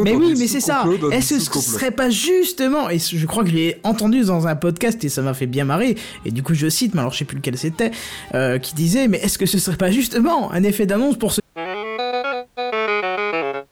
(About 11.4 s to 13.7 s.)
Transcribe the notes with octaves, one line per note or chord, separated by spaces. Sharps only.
E3
F#3
G#3
A3
B3
B3
C#4
B3
B3
A3
G#3
F#3
G#3
E3
C#3
C#3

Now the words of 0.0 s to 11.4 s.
Mais dans oui, des mais c'est ça. Est-ce que ce serait pas justement, et je crois que je l'ai entendu dans un podcast et ça m'a fait bien marrer, et du coup je cite, mais alors je sais plus lequel c'était, euh, qui disait, mais est-ce que ce serait pas justement un effet d'annonce pour se